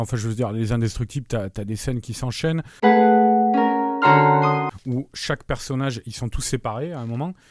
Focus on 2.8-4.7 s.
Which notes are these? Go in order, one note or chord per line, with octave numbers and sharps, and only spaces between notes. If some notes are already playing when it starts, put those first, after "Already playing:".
A3 G#4 B4 F#5
C#4 A#4
D3 F#4 C#5 A#5 C6 F6
C6 D#6